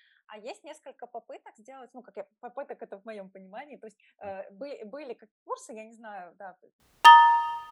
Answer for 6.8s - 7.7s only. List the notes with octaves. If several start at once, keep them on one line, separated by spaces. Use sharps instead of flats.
A#5 D#6 A6 G7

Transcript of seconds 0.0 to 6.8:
а есть несколько попыток сделать, ну, как я, попыток это в моем понимании, то есть э, были как курсы, я не знаю, да,